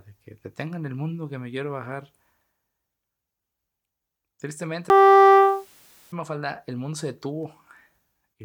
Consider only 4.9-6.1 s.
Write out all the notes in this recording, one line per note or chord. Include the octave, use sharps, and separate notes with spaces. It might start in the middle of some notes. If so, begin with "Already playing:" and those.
Already playing: G4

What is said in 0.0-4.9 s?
de que detengan el mundo que me quiero bajar. Tristemente,